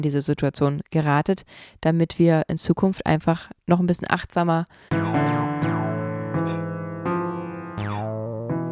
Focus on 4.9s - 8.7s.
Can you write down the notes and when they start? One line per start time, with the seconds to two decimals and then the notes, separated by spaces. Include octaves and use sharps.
4.91 G#2 E3
5.08 A2
5.14 D3
5.26 A#2
5.62 A2 E3
6.34 G#2 E3
7.05 F3
7.78 G#2
8.01 A2
8.26 A#2
8.33 A2
8.39 A#2
8.49 B2 E3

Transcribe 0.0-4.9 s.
in diese Situation geratet, damit wir in Zukunft einfach noch ein bisschen achtsamer